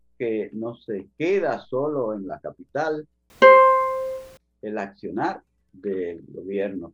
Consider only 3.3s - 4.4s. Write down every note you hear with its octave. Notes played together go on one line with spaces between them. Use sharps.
C5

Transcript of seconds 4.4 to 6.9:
el accionar del gobierno.